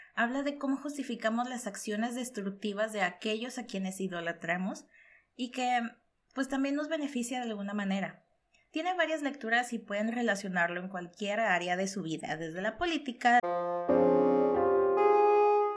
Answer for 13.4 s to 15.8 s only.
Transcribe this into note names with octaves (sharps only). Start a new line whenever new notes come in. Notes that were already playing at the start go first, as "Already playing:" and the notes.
F3
C#3 F3 C4 D4
F4 G4 C5
G#4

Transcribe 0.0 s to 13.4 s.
habla de cómo justificamos las acciones destructivas de aquellos a quienes idolatramos y que pues también nos beneficia de alguna manera. Tiene varias lecturas y pueden relacionarlo en cualquier área de su vida, desde la política,